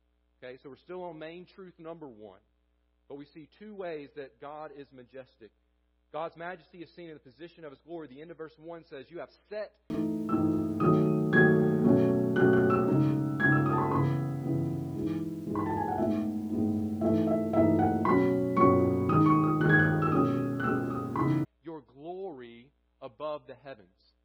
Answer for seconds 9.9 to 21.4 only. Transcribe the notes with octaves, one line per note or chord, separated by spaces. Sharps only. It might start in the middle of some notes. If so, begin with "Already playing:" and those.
Already playing: E3 A3 D#4
E3 A3 D#4 E6
D#3 F#3 A3 D#6
D#3 F#3 A3 G#6
B2 F#3 A3 C#4
B2 F#3 A3 C#4 F#6
F#6
E6
C#3 G#3 D#4
C#3 G#3 D#4 G#6
E6
D#6
A5
B5
C#3 E3 B3 B5
C#3 E3 B3
E3 G#3 D#4
E3 G#3 D#4
B5
A5
G#5
F#5
A2 G#3 B3 D#4 E5
A2 G#3 B3 D#4
E3 A3 D#4 E5
E5
E3 A3 D#4 E5
F#5
B2 F#3 C#4 B5
B2 F#3 C#4 C#6
D#3 G#3 D#4 D#6
C#6
D#6
D#3 G#3 D#4 F#6
G#6
F#6
E6
B2 G#3 C#4 D#6
F#6
B2 G#3 C#4 E6
D#6
C#3 E3 B3 D#4 B5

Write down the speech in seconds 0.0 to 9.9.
Okay, so we're still on main truth number 1. but we see two ways that God is majestic. God's majesty is seen in the position of his glory. The end of verse 1 says, You have set